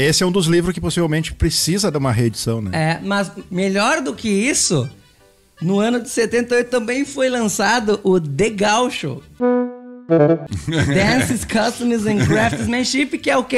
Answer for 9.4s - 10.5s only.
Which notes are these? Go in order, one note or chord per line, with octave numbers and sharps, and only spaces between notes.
B3
E3
D3
E3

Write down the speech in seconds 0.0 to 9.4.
Esse é um dos livros que possivelmente precisa de uma reedição, né? É, mas melhor do que isso, no ano de 78 também foi lançado o The Gaúcho.